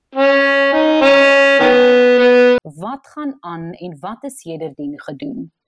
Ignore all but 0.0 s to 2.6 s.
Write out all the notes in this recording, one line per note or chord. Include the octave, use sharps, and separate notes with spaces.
C#4
D#4
C#4
D#3 B3
B3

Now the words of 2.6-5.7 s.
Wat gaan aan en wat is sedertdien gedoen?